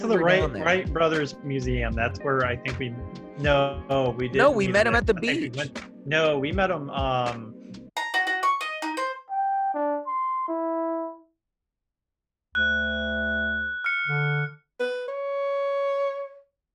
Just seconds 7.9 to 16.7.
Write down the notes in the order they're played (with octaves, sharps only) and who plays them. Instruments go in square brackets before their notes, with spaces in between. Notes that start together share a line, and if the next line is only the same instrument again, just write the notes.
[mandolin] A#5
F#4
F#4
C#6
D#5
D#4
C5
[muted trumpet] G5
D4
C6
E4
[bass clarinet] D2 [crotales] F#6
[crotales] F6 C#7
[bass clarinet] D3
[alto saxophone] B4
C#5